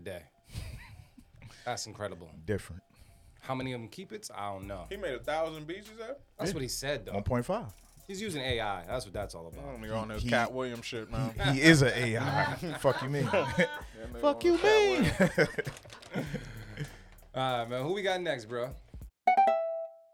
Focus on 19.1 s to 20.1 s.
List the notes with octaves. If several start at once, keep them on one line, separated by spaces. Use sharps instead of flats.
F#5
G5
E5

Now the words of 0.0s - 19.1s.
day. That's incredible. Different. How many of them keep it? I don't know. He made a thousand beats, you said? That's what he said though. 1.5. He's using AI. That's what that's all about. I'm on this He- Katt Williams shit, man. He is an AI. Fuck you, mean? Fuck you, mean? All right, man. Who we got next, bro?